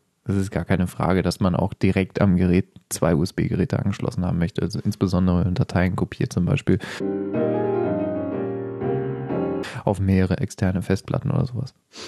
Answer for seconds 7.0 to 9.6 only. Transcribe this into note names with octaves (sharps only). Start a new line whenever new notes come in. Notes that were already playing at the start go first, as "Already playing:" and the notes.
Already playing: G2 D#3 G3 C4
A#2 G3 A#3 D#4
G#4
G4
F4
G2 F3 C4 D#4
D#4
C#4
A#2 G3 A#3
C#2 C3 G3 A#3
F2 D#3 G3 C4 C#4